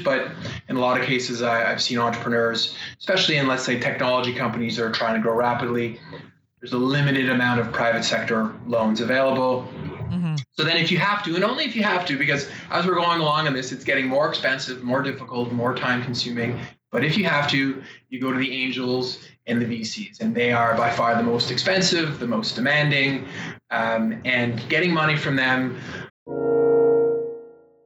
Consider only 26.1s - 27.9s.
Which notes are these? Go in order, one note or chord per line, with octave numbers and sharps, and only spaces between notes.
E2 C#3 A#4